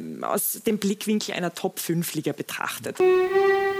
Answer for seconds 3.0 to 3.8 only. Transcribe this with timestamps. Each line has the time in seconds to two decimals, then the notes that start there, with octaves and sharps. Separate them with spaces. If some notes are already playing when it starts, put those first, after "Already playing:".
Already playing: F#4
3.31 G4